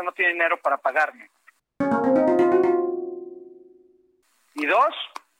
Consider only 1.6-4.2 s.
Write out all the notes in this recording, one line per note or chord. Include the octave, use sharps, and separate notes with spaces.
C#4
A#3
C4
D#4
F4
F4
F#4
F4